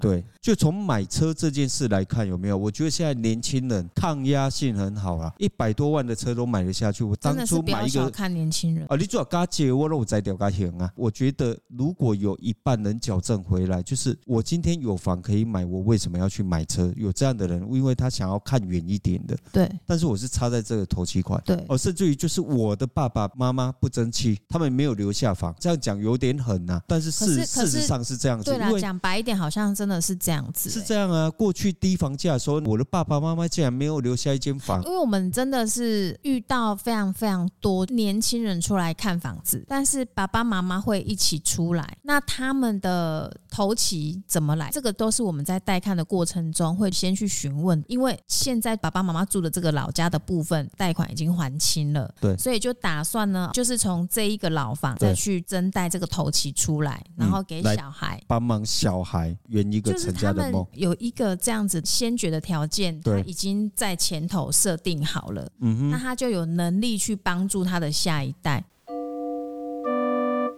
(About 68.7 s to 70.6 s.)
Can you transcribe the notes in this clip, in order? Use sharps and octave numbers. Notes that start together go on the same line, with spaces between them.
D4 B4 F5
B3 D5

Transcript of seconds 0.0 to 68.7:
对，就从买车这件事来看，有没有？我觉得现在年轻人抗压性很好啊，一百多万的车都买得下去。我当初买一个看年轻人啊，你最好加借我，让我再掉加钱啊。我觉得如果有一半能矫正回来，就是我今天有房可以买，我为什么要去买车？有这样的人，因为他想要看远一点。对，但是我是插在这个头期款，对，哦，甚至于就是我的爸爸妈妈不争气，他们没有留下房，这样讲有点狠呐、啊，但是事事实上是这样子，对啦，讲白一点，好像真的是这样子、欸，是这样啊。过去低房价的时候，我的爸爸妈妈竟然没有留下一间房，因为我们真的是遇到非常非常多年轻人出来看房子，但是爸爸妈妈会一起出来，那他们的头期怎么来？这个都是我们在带看的过程中会先去询问，因为现在爸爸妈妈妈。住的这个老家的部分贷款已经还清了，对，所以就打算呢，就是从这一个老房再去增贷这个头期出来，然后给小孩帮忙小孩圆一个成家的梦。有一个这样子先决的条件，他已经在前头设定好了，嗯哼，那他就有能力去帮助他的下一代。